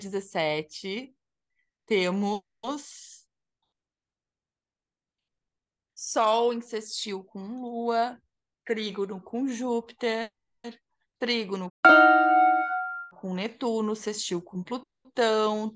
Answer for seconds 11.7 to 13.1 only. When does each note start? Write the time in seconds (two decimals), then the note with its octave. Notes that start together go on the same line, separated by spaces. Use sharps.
11.85 D#4 E4 F#5 F6